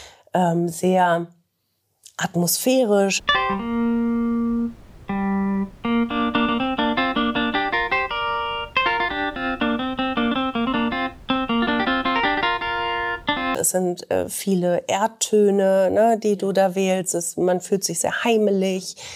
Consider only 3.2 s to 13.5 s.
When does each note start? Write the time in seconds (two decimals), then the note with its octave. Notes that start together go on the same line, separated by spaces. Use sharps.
3.29 D5
3.35 G4 C5
3.49 G3
3.59 A#3
5.09 G3
5.85 A#3
6.10 A#3 D4
6.35 A#3 D4
6.49 A#3
6.60 C4
6.78 A#3 D4
6.97 C4 F4
7.16 A#3 D4
7.35 A#3 D4
7.54 D4 G4
7.73 F4 A#4
7.92 G4 C5
8.11 A#4 D5
8.77 C5
8.86 F4 A#4
9.00 F4
9.10 D4 G4
9.36 C4 F4
9.61 A#3 D4
9.79 C4
9.99 C4
10.17 A#3 D4
10.31 D4
10.36 C4
10.55 A#3
10.67 C4
10.74 A#3 D4
10.92 C4 F4
11.30 C4
11.49 A#3
11.62 F4
11.67 A#3 D4
11.80 G4
11.87 C4 F4
12.05 C4 F4
12.16 A#4
12.23 D4 G4
12.37 G4
12.43 F4 A#4
12.61 F4 A#4
13.29 D4
13.36 C4 F4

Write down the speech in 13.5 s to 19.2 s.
Es sind äh, viele Erdtöne, ne, die du da wählst. Es, man fühlt sich sehr heimelig